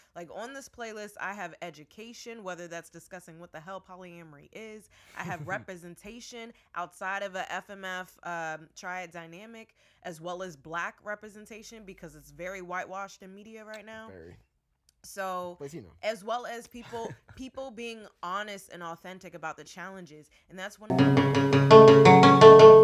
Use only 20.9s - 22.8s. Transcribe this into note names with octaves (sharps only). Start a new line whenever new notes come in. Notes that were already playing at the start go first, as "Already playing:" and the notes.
Already playing: C3 F#3
C#3
C#3
C#3
C#3
A3
C#3
F#3
C#4
A3
A3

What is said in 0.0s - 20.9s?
Like on this playlist, I have education, whether that's discussing what the hell polyamory is. I have representation outside of a FMF um, triad dynamic, as well as black representation because it's very whitewashed in media right now. Very. So you know. as well as people people being honest and authentic about the challenges and that's one